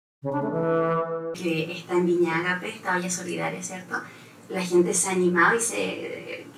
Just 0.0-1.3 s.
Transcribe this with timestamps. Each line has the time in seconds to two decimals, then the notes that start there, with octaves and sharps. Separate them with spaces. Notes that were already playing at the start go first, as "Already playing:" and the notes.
0.23 C#3
0.32 D4
0.42 A3
0.52 E3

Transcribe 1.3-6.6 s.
que está en Viña Agape, esta olla solidaria, ¿cierto? La gente se ha animado y se,